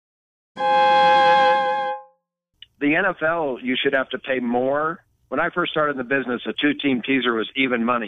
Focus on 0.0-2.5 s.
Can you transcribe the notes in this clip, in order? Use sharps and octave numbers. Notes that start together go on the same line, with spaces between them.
C5 G#5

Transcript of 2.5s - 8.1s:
the NFL, you should have to pay more. When I first started in the business, a two-team teaser was even money.